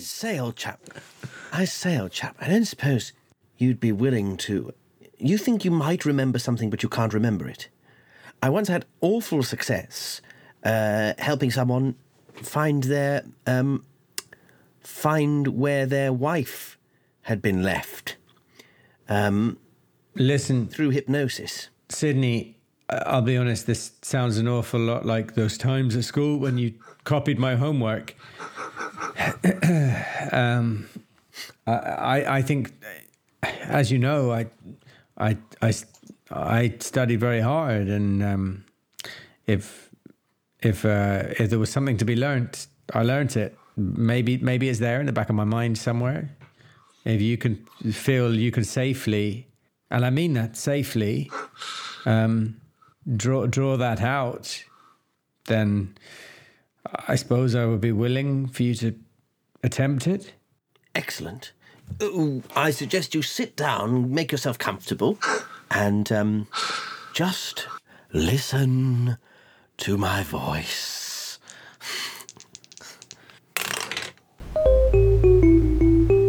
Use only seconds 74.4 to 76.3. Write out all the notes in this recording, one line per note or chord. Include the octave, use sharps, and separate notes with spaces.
D#5
A1 C5
A2 G4
A1 F#4
E4
A1
D#4
A2 E4
G4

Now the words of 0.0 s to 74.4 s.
say, old chap. I say, old chap. I don't suppose you'd be willing to. You think you might remember something, but you can't remember it. I once had awful success uh, helping someone find their um, find where their wife had been left Listen, through hypnosis. Sydney, I'll be honest, this sounds an awful lot like those times at school when you copied my homework. um, I, I, think, as you know, I, I, I, I study very hard, and um, if if uh, if there was something to be learnt, I learnt it. Maybe maybe it's there in the back of my mind somewhere. If you can feel you can safely, and I mean that safely, um, draw draw that out, then I suppose I would be willing for you to attempt it. Excellent. I suggest you sit down, make yourself comfortable, and um, just listen to my voice.